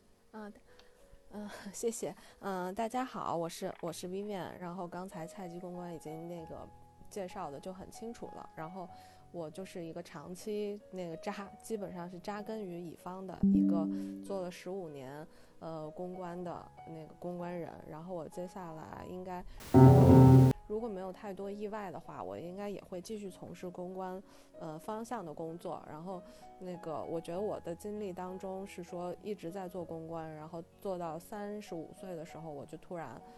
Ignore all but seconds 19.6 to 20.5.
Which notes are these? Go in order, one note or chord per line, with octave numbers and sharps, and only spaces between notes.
C3
E2
F2
C3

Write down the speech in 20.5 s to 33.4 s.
如果没有太多意外的话，我应该也会继续从事公关呃方向的工作。然后那个我觉得我的经历当中是说一直在做公关，然后做到三十五岁的时候，我就突然